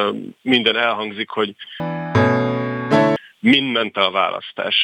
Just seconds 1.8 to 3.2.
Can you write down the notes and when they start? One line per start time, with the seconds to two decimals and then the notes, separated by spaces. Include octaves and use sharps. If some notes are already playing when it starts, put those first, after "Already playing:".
Already playing: E3 B3 D4
2.15 B2 A3 C#4
2.91 D3 A3 E4 A4 C#5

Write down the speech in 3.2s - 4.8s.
mind ment a választás.